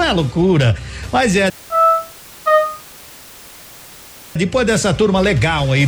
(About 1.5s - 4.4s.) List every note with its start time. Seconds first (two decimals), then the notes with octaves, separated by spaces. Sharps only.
1.71 E5
2.47 D#5